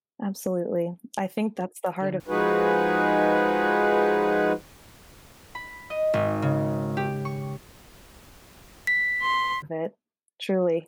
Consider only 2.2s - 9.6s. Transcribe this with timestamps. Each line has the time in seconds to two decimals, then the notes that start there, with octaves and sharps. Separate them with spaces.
2.28 F3 G#3 D#4 F#4 G#4 B4
5.55 B5
5.90 D#5
6.14 G#1
6.42 C#3
6.97 G4
7.25 C#6
8.87 B6
9.22 C6